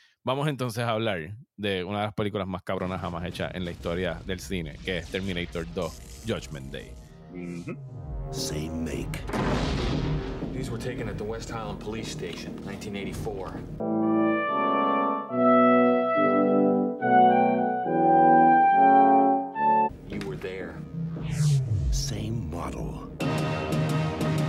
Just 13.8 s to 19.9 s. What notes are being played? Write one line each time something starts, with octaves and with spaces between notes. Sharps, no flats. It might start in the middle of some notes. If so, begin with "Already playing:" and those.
Already playing: A2 E3 G3
D5
C#2 B2 F#3 A3
B2 F#3 B3 E5
G2 D3 G3 B3
B2 F#3 A3 F#5
G5
F#5
E2 D3 F#3 B3 G5
F#2 C#3 F#3 A3
D2 D3 F#3 A5